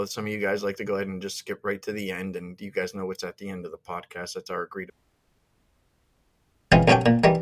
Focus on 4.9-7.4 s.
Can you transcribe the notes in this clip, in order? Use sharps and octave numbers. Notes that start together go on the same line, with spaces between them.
C#3 E3 G#3 C4 F4
C2 G2 F#3 C#4 D4 G5
A#2
D#3 E3 G3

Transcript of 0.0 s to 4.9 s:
that some of you guys like to go ahead and just skip right to the end, and you guys know what's at the end of the podcast. That's our agreed